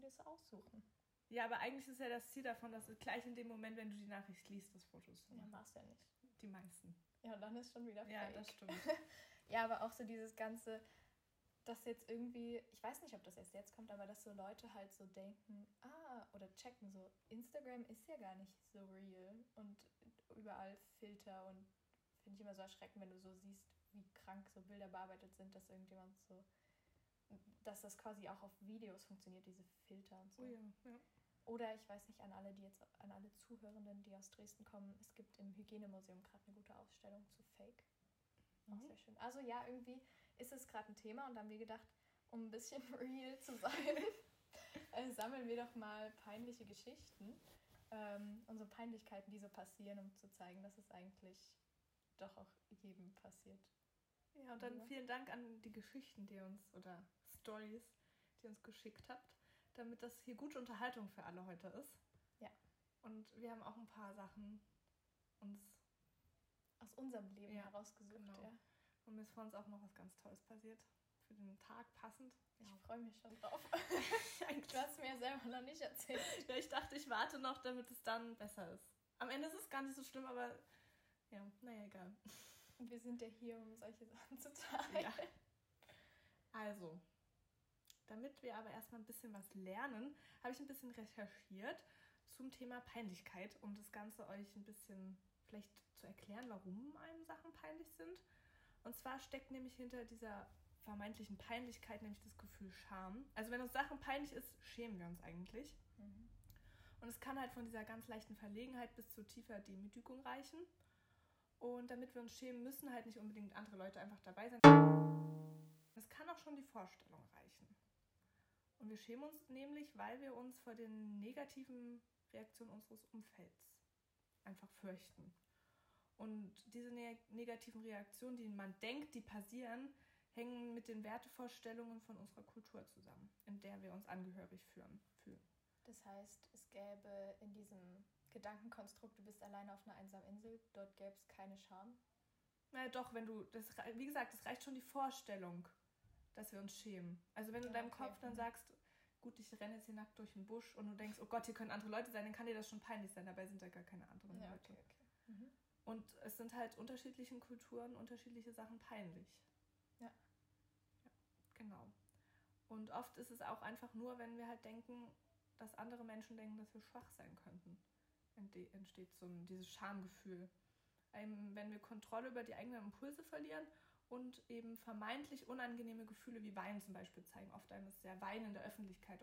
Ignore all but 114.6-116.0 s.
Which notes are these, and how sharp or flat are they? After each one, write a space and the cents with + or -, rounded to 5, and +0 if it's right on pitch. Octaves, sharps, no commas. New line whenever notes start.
D#3 +10 D4 -40 A4 +0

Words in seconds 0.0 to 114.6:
du dir das aussuchen. Ja, aber eigentlich ist ja das Ziel davon, dass du gleich in dem Moment, wenn du die Nachricht liest, das Foto ist. Ja, machst ja nicht. Die meisten. Ja, und dann ist schon wieder fertig. Ja, das stimmt. ja, aber auch so dieses ganze, dass jetzt irgendwie, ich weiß nicht, ob das erst jetzt kommt, aber dass so Leute halt so denken, ah, oder checken so, Instagram ist ja gar nicht so real und überall Filter und finde ich immer so erschreckend, wenn du so siehst, wie krank so Bilder bearbeitet sind, dass irgendjemand so, dass das quasi auch auf Videos funktioniert, diese Filter und so. Oh ja, ja. Oder ich weiß nicht, an alle, die jetzt, an alle Zuhörenden, die aus Dresden kommen, es gibt im Hygienemuseum gerade eine gute Ausstellung zu Fake. Auch mhm. sehr schön. Also ja, irgendwie ist es gerade ein Thema und dann haben wir gedacht, um ein bisschen real zu sein, äh, sammeln wir doch mal peinliche Geschichten ähm, und so Peinlichkeiten, die so passieren, um zu zeigen, dass es eigentlich doch auch jedem passiert. Ja, und dann vielen Dank an die Geschichten, die uns oder Stories, die ihr uns geschickt habt, damit das hier gute Unterhaltung für alle heute ist. Ja. Und wir haben auch ein paar Sachen uns aus unserem Leben ja, herausgesucht, genau. ja. Und mir ist vor uns auch noch was ganz Tolles passiert. Für den Tag passend. Ich ja. freue mich schon drauf. du hast mir ja selber noch nicht erzählt. Ja, ich dachte, ich warte noch, damit es dann besser ist. Am Ende ist es gar nicht so schlimm, aber ja, naja, egal. Und wir sind ja hier, um solche Sachen zu teilen. Ja. Also, damit wir aber erstmal ein bisschen was lernen, habe ich ein bisschen recherchiert zum Thema Peinlichkeit, um das Ganze euch ein bisschen vielleicht zu erklären, warum einem Sachen peinlich sind. Und zwar steckt nämlich hinter dieser vermeintlichen Peinlichkeit nämlich das Gefühl Scham. Also wenn uns Sachen peinlich ist, schämen wir uns eigentlich. Mhm. Und es kann halt von dieser ganz leichten Verlegenheit bis zu tiefer Demütigung reichen. Und damit wir uns schämen, müssen halt nicht unbedingt andere Leute einfach dabei sein.